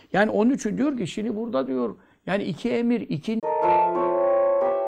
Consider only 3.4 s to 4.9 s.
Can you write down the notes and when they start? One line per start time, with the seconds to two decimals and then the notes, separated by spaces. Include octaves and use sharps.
3.43 A4 A#4 D#5
3.62 F3 B4 E5 F5
3.95 C4 E4 C#5 G5
4.61 G4 B4 E5 G5